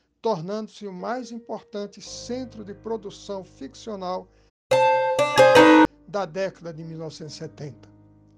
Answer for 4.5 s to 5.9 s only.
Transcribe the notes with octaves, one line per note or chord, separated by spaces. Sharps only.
C5 A5
D4
G#4 C5
A3 D4 D#4 B4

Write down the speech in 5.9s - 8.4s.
da década de 1970.